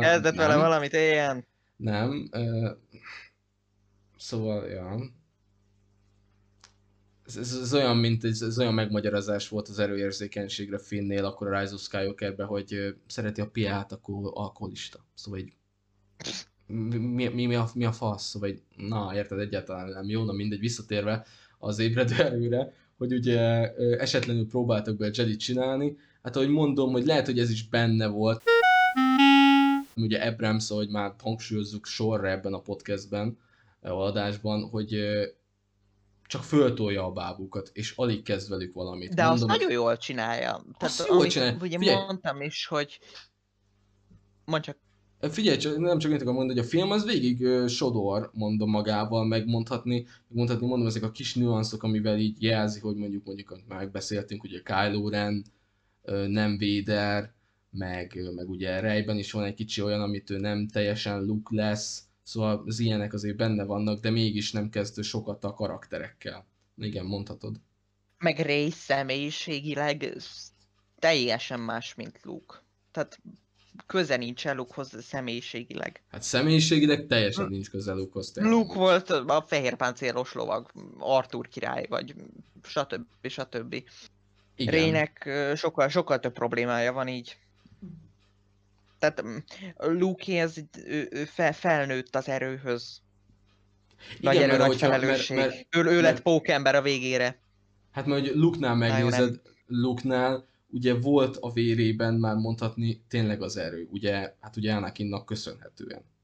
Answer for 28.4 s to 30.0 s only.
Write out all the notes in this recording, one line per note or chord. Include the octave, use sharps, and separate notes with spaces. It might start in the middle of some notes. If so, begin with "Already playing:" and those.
A#4
F#5
C4
C#4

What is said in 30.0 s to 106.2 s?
mert ugye Abrams, hogy már hangsúlyozzuk sorra ebben a podcastben, adásban, hogy csak föltolja a bábukat, és alig kezd velük valamit. De azt Mondom, nagyon jól csinálja. Azt jól amit csinálja. Ugye Figyelj. mondtam is, hogy... Mondj csak. Figyelj, csak, nem csak mit akarom mondani, hogy a film az végig ö, sodor, mondom magával, megmondhatni, megmondhatni, mondom, ezek a kis nüanszok, amivel így jelzi, hogy mondjuk, mondjuk, amit már megbeszéltünk, ugye Kylo Ren, ö, nem Vader, meg, meg ugye Reyben is van egy kicsi olyan, amit ő nem teljesen Luke lesz, szóval az ilyenek azért benne vannak, de mégis nem kezdő sokat a karakterekkel. Igen, mondhatod. Meg Ray személyiségileg sz- teljesen más, mint Luke. Tehát köze nincs Lukehoz személyiségileg. Hát személyiségileg teljesen nincs közel Luke-hoz. Luke volt a fehér páncélos lovag, Arthur király, vagy stb. stb. Igen. Raynek ö, sokkal, sokkal több problémája van így. Tehát mm, Luke ez ő, ő fel, felnőtt az erőhöz. Nagy Igen, erő, mert nagy hogyha- mert- felelősség. mert- ő, ő lett mert- pókember a végére. Hát mert hogy Luke-nál megnézed, Luke-nál ugye volt a vérében már mondhatni tényleg az erő, ugye, hát ugye Anakinnak köszönhetően,